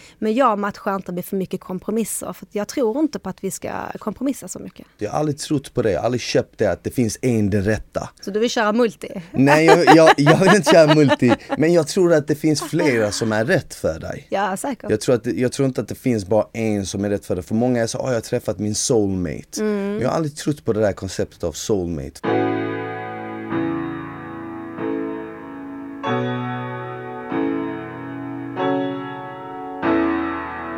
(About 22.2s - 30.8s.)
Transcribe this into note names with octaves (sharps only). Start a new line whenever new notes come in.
A2 E3 C#4 F#4 B4
E2 C#3 E3
F#2 E3 A3
B2 B3 A4 C#5
F#2 E3 A3
C#3 F#3 C#4 A4 C#5
E2 E3 C#4 E4 A4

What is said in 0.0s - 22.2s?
Men jag matchar inte med för mycket kompromisser för jag tror inte på att vi ska kompromissa så mycket. Jag har aldrig trott på det, jag har aldrig köpt det att det finns en den rätta. Så du vill köra multi? Nej jag, jag, jag vill inte köra multi, men jag tror att det finns flera som är rätt för dig. Ja, säkert. Jag tror, att, jag tror inte att det finns bara en som är rätt för dig. För många är så, ah, jag har träffat min soulmate. Mm. Jag har aldrig trott på det där konceptet av soulmate.